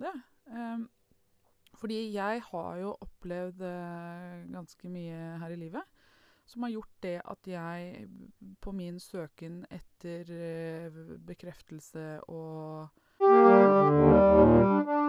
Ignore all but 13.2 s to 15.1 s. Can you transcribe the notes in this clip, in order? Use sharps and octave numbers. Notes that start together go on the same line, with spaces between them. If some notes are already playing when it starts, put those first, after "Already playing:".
Already playing: G4
A#3
G3
D3
D3
D#2
G3
D#2
A#2
G3
D4
D4